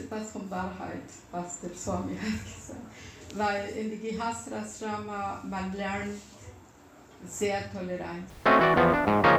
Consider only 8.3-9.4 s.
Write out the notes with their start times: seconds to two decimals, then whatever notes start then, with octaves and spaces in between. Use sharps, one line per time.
8.46 A3 C4 C#4 F#4 D#5
8.59 E3 F#4 D5
8.76 E2 F3 B3
8.94 D4
9.07 G#2
9.24 C#3 F3 A#3 C#4 D#4 C#5